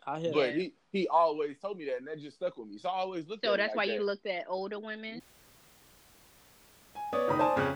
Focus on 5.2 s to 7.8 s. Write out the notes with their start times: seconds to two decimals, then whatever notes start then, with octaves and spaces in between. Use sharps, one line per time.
6.95 G#5
7.13 B3 C#5 D5 D#6
7.28 F#1 D#3 B5 D#6
7.39 C5 D5 G#5 A5
7.56 F2 C#3 C#4 F#6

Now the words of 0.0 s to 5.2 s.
I hear But that. he he always told me that, and that just stuck with me. So I always looked. So at it that's like why that. you looked at older women.